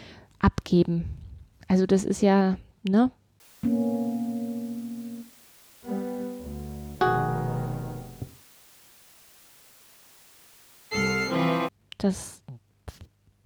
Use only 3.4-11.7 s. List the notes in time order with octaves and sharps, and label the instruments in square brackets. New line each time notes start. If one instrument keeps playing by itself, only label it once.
[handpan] A#3 B3 C#4
[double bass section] G3 B3
D2
[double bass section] F1 B2 D#3 [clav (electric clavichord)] F#4 G#4
[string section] C2 A4 F6 C7
E3 F3 C4